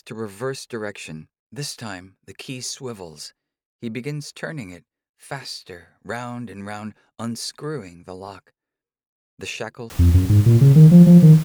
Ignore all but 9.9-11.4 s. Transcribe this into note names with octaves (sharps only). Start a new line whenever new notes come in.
F2
F#2
G#2
A#2
C#3
D#3
F3
F3
D#3